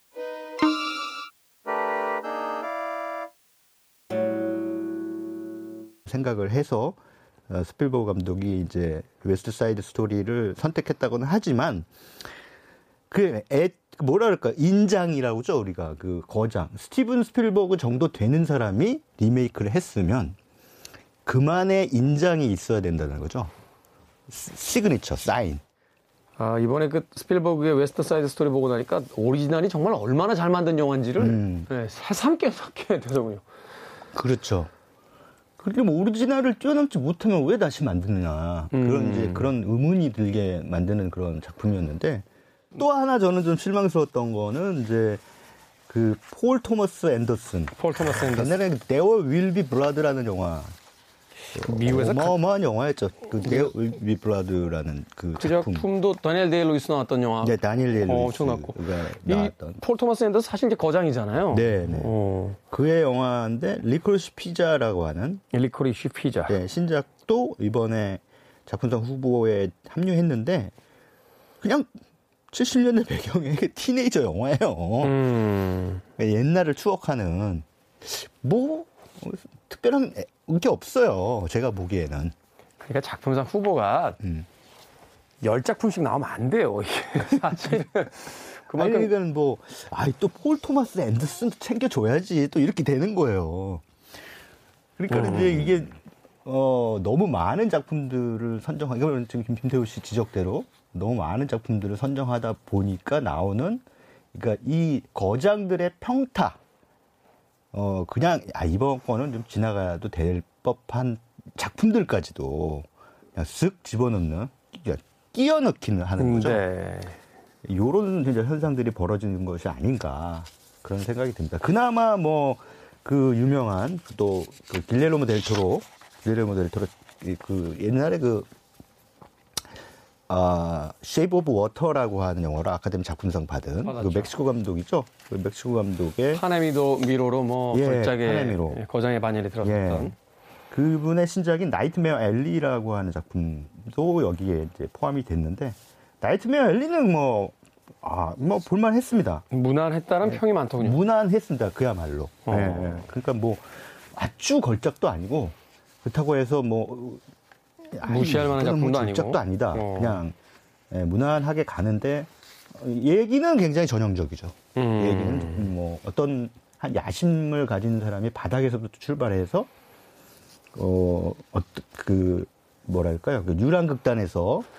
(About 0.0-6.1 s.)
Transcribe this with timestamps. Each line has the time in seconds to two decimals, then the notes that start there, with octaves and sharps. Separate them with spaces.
0.13 D#4 B4
0.59 D#4 C6 D6 E6 F6
1.67 A3 D4 G4 A#4 B4
2.24 A#3 D4 D#4 G#4 E6 G6
2.62 E4 D5 F5
4.10 A2 F#3 G3